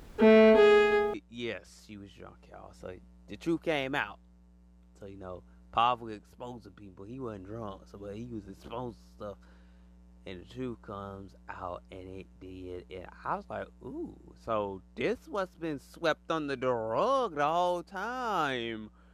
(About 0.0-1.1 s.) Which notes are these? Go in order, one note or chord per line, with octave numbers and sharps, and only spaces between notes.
A3
G#4